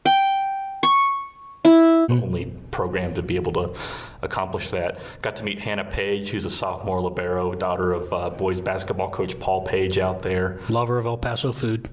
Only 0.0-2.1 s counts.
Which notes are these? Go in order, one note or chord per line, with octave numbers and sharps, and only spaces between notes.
G5
C#6
E4